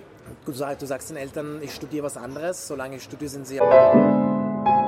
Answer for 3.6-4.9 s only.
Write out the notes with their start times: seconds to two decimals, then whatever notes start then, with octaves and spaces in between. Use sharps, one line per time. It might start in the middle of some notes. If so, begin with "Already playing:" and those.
Already playing: G#4 A4 B4 D5
3.71 C5 E5
3.93 D3 G#3 B3
4.66 G#5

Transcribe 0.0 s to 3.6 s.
Du sagst, du sagst den Eltern, ich studiere was anderes, solange ich studiere, sind sie